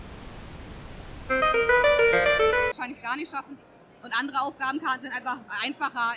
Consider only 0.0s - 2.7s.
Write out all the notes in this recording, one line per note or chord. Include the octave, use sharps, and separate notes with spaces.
C4
D#5
A#4
B4
D5
A#4
F3
D5
A4
B4